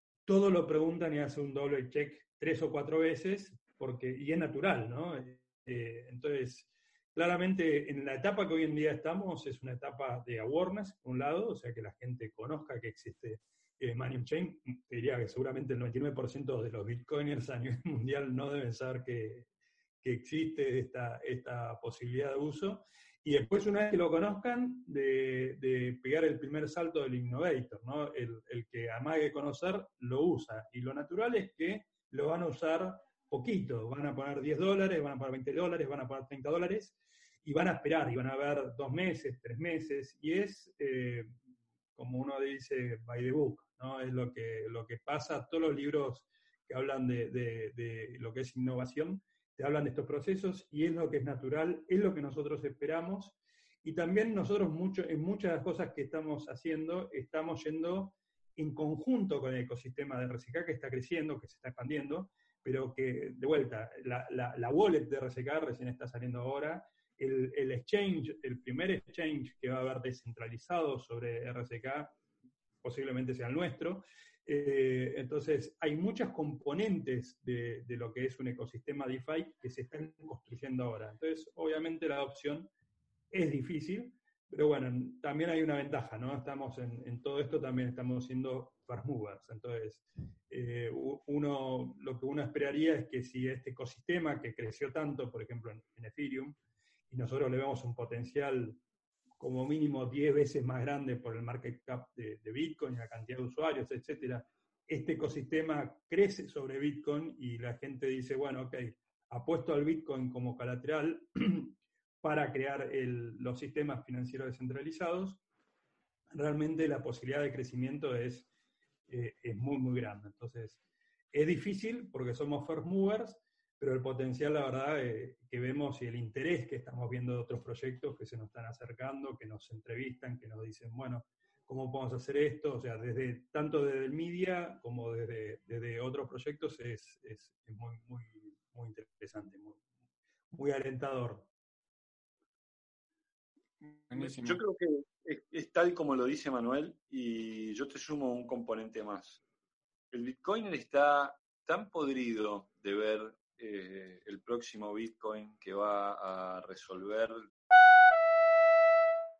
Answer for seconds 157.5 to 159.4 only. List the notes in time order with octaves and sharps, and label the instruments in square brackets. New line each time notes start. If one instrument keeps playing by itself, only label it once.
[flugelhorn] F#5
E5